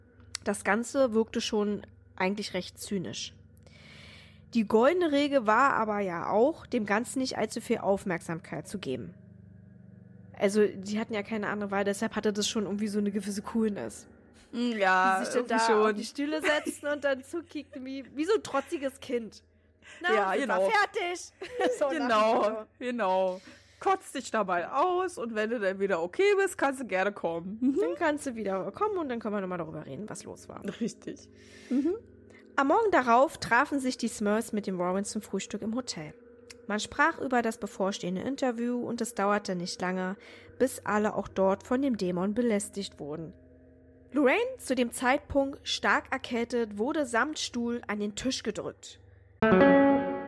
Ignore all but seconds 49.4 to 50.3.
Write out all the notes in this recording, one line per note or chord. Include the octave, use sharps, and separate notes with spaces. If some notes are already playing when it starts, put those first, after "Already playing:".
A3
F#3
C#4